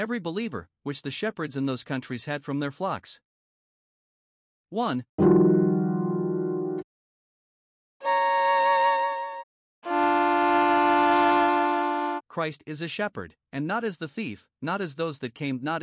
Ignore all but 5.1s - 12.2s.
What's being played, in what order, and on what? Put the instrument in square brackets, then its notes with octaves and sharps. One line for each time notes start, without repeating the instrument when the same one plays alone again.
[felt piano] D#3 F3 G3 F4 F#4
[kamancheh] C#5 A#5
D4 F4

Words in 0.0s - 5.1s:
every believer, which the shepherds in those countries had from their flocks. 1.